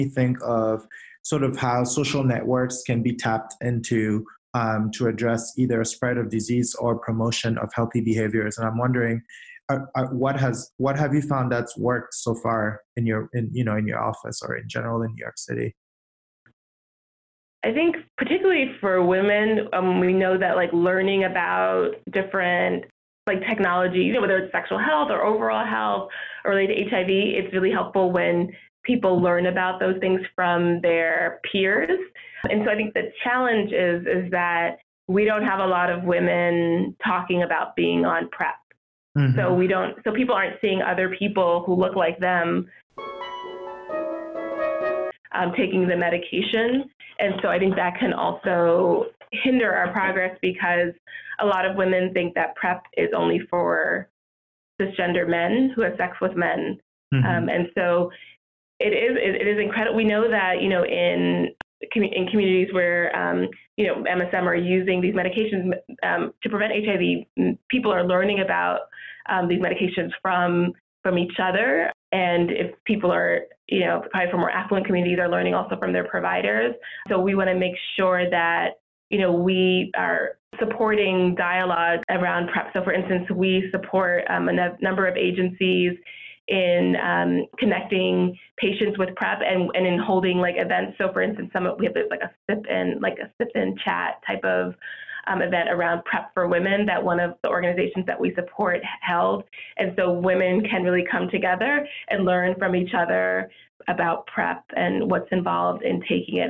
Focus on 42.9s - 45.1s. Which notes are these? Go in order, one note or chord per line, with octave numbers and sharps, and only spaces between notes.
F#4 A4 C#5 C#6
B5
F#4 A4 C#5
A5
E4 A4 C#5 D#5
E5
E4 A4 C#5 E5
C#5
D#5
F#4 C#5 D#5